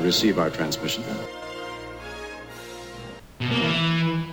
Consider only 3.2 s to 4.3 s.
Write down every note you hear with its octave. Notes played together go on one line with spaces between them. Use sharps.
B2
A#3
E3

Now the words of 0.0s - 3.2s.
receive our transmission.